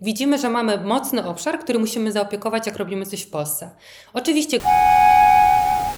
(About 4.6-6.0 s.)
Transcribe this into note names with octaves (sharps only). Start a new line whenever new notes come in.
F#5 G#5